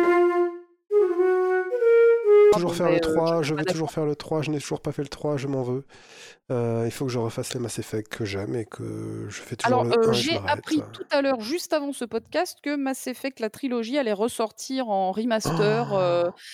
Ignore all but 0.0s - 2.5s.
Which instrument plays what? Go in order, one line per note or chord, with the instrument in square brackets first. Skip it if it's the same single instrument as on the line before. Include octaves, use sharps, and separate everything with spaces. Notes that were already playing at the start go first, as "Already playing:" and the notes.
Already playing: [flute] F4
G#4
F#4
F4
F#4
B4
A#4
G#4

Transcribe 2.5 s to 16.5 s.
Je veux toujours faire le 3, je veux toujours faire le 3, je n'ai toujours pas fait le 3, je m'en veux. Euh, il faut que je refasse les Mass Effect que j'aime et que je fais toujours Alors, euh, j'ai appris tout à l'heure, juste avant ce podcast, que Mass Effect, la trilogie, allait ressortir en remaster ah.